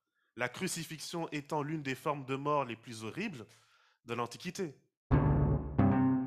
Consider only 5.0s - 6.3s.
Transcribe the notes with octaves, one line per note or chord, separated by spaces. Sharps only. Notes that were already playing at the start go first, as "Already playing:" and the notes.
G#1 C#2 B2 D3
G2 C3
C3